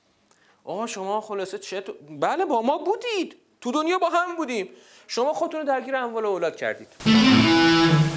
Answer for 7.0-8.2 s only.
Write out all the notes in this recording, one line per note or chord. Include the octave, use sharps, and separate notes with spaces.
A3
B3
C4
A2
E3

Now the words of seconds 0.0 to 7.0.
آه شما خلاصه چه بله با ما بودید. تو دنیا با هم بودیم. شما خودتون رو درگیر اموال اولاد کردید.